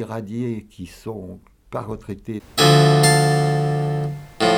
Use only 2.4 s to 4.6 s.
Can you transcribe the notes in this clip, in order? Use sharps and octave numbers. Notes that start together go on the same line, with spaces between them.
D2 D3 F3 E5 G#5
F5 A5
A2 F3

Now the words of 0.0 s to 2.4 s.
irradiés qui sont pas retraités,